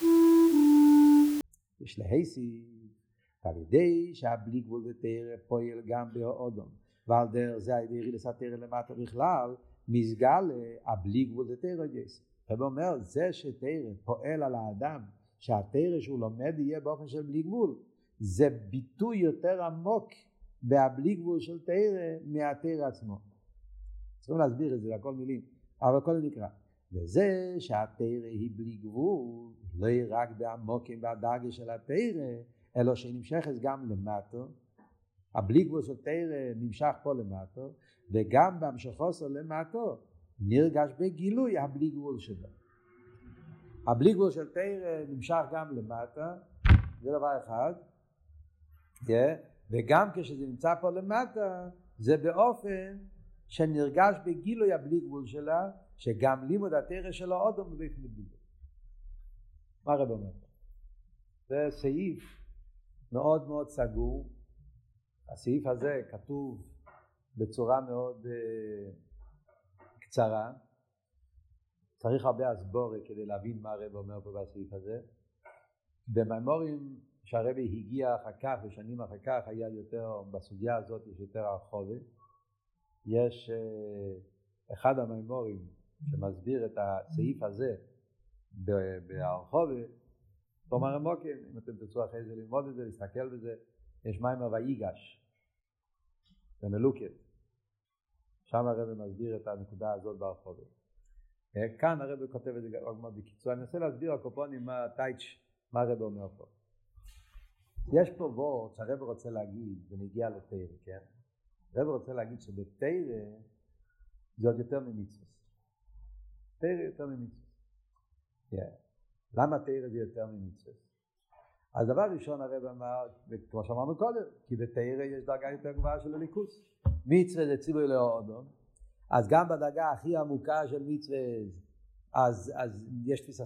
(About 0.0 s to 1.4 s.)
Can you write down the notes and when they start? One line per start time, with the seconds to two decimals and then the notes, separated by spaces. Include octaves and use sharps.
0.01 E4
0.51 D4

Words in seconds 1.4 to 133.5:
יש להסי על ידי שהבלי גבול לתרא פועל גם באודום ועל דרך זה על ידי התרא למטה בכלל מסגל הבלי גבול לתרא גייס. הרב אומר זה שתרא פועל על האדם שהתרא שהוא לומד יהיה באופן של בלי גבול זה ביטוי יותר עמוק בהבלי גבול של תרא מהתרא עצמו. צריכים להסביר את זה, הכל מילים, אבל קודם נקרא. וזה שהתרא היא בלי גבול, לא היא רק בעמוקים והדרגה של התרא, אלא שהיא נמשכת גם למטו, הבלי גבול של תרא נמשך פה למטו, וגם בהמשכוסו למטו נרגש בגילוי הבלי גבול שלו. הבלי גבול של תרא נמשך גם למטה, זה דבר אחד, yeah, וגם כשזה נמצא פה למטה, זה באופן שנרגש בגילוי הבלי גבול שלה, שגם לימוד התרא שלו עוד לא מביא בלי גבול. מה הרב אומר? זה סעיף מאוד מאוד סגור. הסעיף הזה כתוב בצורה מאוד uh, קצרה. צריך הרבה הסבורה כדי להבין מה הרב אומר פה בסעיף הזה. במימורים שהרבי הגיע אחר כך, ושנים אחר כך, היה יותר, בסוגיה הזאת יש יותר הרחובה. יש uh, אחד המימורים שמסביר את הסעיף הזה בהרחובה, תומר המוקים, אם אתם תרצו אחרי זה ללמוד את זה, להסתכל בזה, יש מיימר ויגש, במלוקת. שם הרבי מסביר את הנקודה הזאת בהרחובה. אה, כאן הרבי כותב את זה מאוד בקיצור. אני אנסה להסביר הקופונים מה טייץ', מה הרבי אומר פה. יש פה וורד שהרבי רוצה להגיד, ונגיע לתרא, כן? הרבי רוצה להגיד שבתרא זה עוד יותר ממצווה. תרא יותר ממצווה. Yeah. למה תרא זה יותר ממצווה? אז דבר ראשון הרב אמר, כמו שאמרנו קודם, כי בתרא יש דרגה יותר גבוהה של הליכוס. מצווה זה ציווי לאודום, אז גם בדרגה הכי עמוקה של מצווה אז, אז יש תפיסה